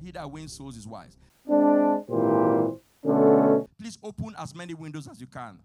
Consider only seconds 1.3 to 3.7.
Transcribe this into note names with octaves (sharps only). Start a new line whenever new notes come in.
G#3 C4 D4
G#1 A#2 E3 G4 C5
B2 D3 A3 C#4